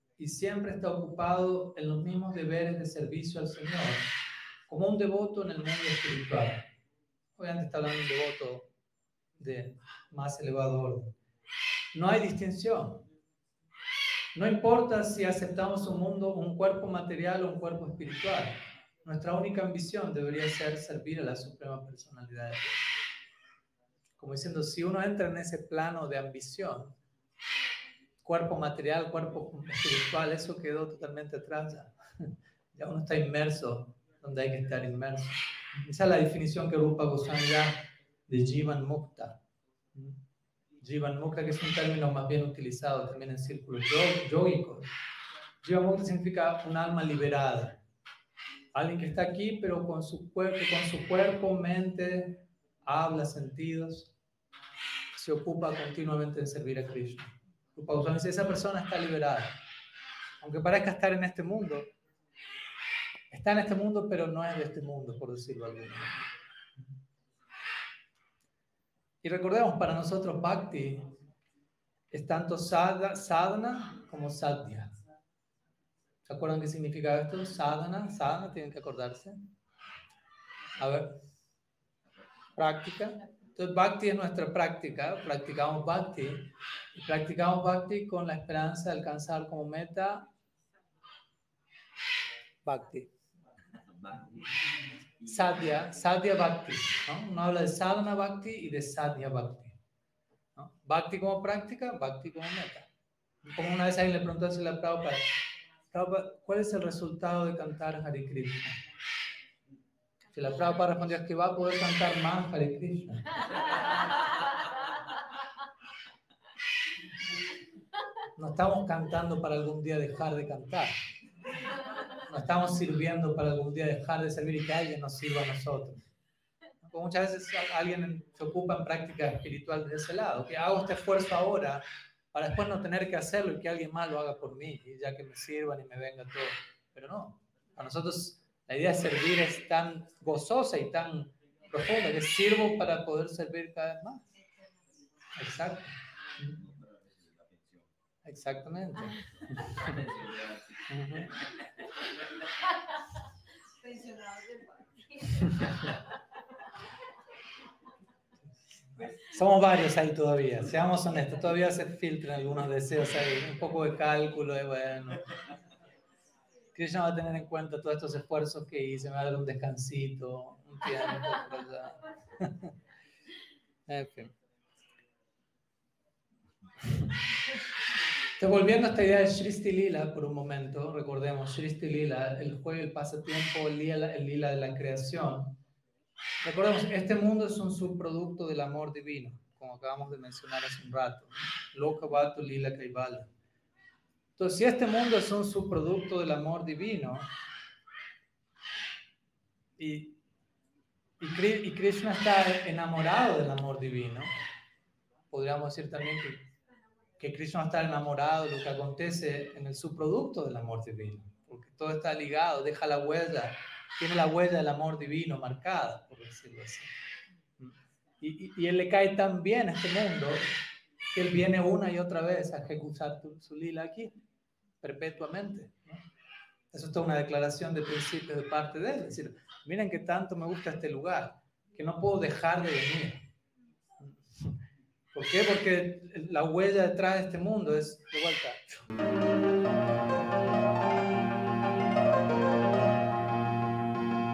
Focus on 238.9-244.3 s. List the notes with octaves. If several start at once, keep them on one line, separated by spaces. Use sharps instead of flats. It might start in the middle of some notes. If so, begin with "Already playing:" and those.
Already playing: A2
G3 D#4
G3
D#4
G3
G4
G3
A#2 D#5
A#2
D5
A#2
C5
A#2
G3 D5
A#2
D#5
A#2
A5
G3 G5
F5
G3 G5
A#2
G3
A#2
G3 G5
A#2 F5
F5
A#2 D#5
D5
A#2 C5
A#2 A#4
A#2 C5
D5
G3
D#5
A#2
A#2
A#2
A#2
A#2
A#2
A#2
A#2
A#2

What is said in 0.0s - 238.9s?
y siempre está ocupado en los mismos deberes de servicio al Señor, como un devoto en el mundo espiritual. Obviamente está hablando de un devoto de más elevado orden. No hay distinción. No importa si aceptamos un mundo, un cuerpo material o un cuerpo espiritual. Nuestra única ambición debería ser servir a la Suprema Personalidad de Dios. como diciendo, si uno entra en ese plano de ambición, cuerpo material, cuerpo espiritual, eso quedó totalmente atrás. Ya uno está inmerso donde hay que estar inmerso. Esa es la definición que Rupa Goswami da de Jivan Mukta. Jivan Mukta, que es un término más bien utilizado también en círculos yogicos. Jivan Mukta significa un alma liberada. Alguien que está aquí, pero con su cuerpo, con su cuerpo, mente, habla, sentidos, se ocupa continuamente en servir a Krishna. Rupa Goswami dice, esa persona está liberada. Aunque parezca estar en este mundo, está en este mundo, pero no es de este mundo, por decirlo de alguna. Y recordemos, para nosotros Bhakti es tanto sadhana como sadhya. ¿Se acuerdan qué significa esto? Sadhana, sadhana, tienen que acordarse. A ver, práctica. Entonces, Bhakti es nuestra práctica, practicamos Bhakti. Y practicamos Bhakti con la esperanza de alcanzar como meta Bhakti. Sadhya, Sadhya Bhakti. ¿no? Uno habla de Sadhana Bhakti y de Sadhya Bhakti. ¿no? Bhakti como práctica, Bhakti como meta. Como una vez alguien le preguntó a la Prabhupada, Prabhupada, ¿cuál es el resultado de cantar Hare Krishna? Si la Prabhupada respondió es que va a poder cantar más Hare Krishna. No estamos cantando para algún día dejar de cantar. No estamos sirviendo para algún día dejar de servir y que alguien nos sirva a nosotros. Muchas veces alguien se ocupa en práctica espiritual de ese lado, que hago este esfuerzo ahora para después no tener que hacerlo y que alguien más lo haga por mí, y ya que me sirvan y me venga todo. Pero no, a nosotros la idea de servir es tan gozosa y tan profunda que sirvo para poder servir cada vez más. Exacto. Exactamente. Somos varios ahí todavía, seamos honestos, todavía se filtran algunos deseos ahí, un poco de cálculo y bueno. Krishna va a tener en cuenta todos estos esfuerzos que hice, me va a dar un descansito, un tiempo en fin. Entonces, volviendo a esta idea de Shristi Lila por un momento, recordemos, Shristi Lila, el juego, el pasatiempo, el lila, el lila de la creación. Recordemos, este mundo es un subproducto del amor divino, como acabamos de mencionar hace un rato. Lokavatu Lila Kaivala. Entonces, si este mundo es un subproducto del amor divino, y, y, Krishna está enamorado del amor divino, podríamos decir también que, que Krishna está enamorado de lo que acontece en el subproducto del amor divino, porque todo está ligado, deja la huella, tiene la huella del amor divino marcada, por decirlo así. Y, él le cae tan bien a este mundo que él viene una y otra vez a ejecutar su lila aquí perpetuamente. Eso es toda una declaración de principios de parte de él. Es decir, miren que tanto me gusta este lugar, que no puedo dejar de venir. ¿Por qué? Porque la huella detrás de este mundo es, de vuelta,